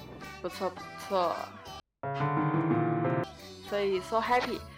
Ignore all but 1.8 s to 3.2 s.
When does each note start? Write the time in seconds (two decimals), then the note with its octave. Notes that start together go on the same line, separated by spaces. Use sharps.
2.03 C#3
2.20 D3
2.37 D#3
2.54 E3
2.71 A#2
3.05 C3